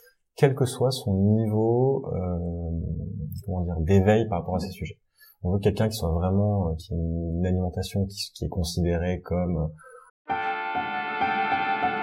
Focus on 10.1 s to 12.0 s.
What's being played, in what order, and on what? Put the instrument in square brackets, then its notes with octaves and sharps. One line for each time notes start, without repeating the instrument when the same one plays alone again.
[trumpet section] D4 F4 A4 [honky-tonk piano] G5
[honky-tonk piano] F#5
G5
G5
F#5